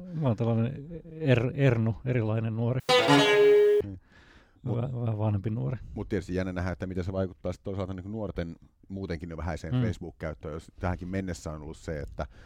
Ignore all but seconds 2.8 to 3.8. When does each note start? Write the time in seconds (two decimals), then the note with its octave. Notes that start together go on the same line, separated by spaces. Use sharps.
2.89 B3
2.98 A2
3.08 C#3
3.17 G#3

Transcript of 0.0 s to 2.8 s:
Mä oon tällainen er, Ernu, erilainen nuori.